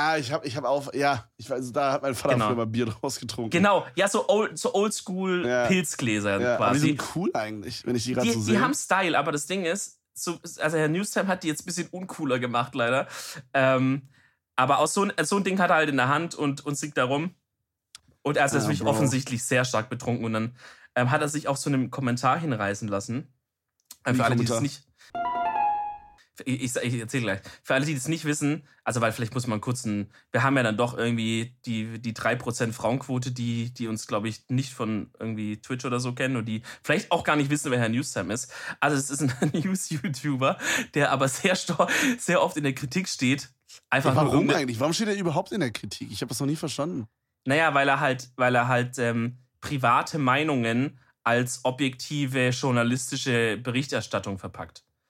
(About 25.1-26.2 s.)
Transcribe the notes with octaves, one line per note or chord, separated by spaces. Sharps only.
F5
B5
F5
A5
G#5